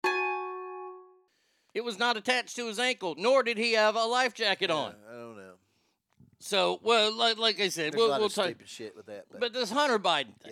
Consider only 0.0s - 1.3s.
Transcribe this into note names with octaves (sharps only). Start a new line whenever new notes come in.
F#4 G#5 A5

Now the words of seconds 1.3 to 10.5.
It was not attached to his ankle, nor did he have a life jacket on. I don't know. So, well, like, like I said, There's we'll, a lot we'll of talk. stupid shit with that. But, But this Hunter Biden thing.